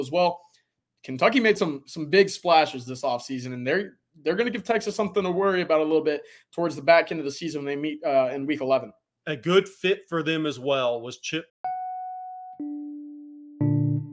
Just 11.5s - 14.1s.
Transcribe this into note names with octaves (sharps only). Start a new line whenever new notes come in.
F#5
D4
A#2 D3 D4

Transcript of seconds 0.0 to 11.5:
as well. Kentucky made some some big splashes this offseason, and they're they're going to give Texas something to worry about a little bit towards the back end of the season when they meet uh, in Week 11. A good fit for them as well was Chip